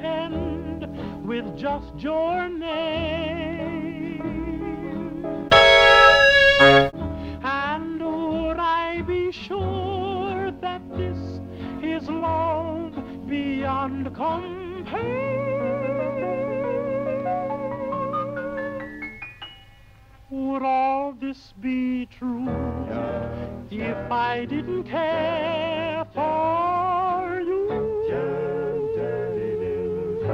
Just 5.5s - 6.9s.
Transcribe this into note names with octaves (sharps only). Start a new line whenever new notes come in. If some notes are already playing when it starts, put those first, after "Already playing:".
G#4 A#4 C#5 E5
C#3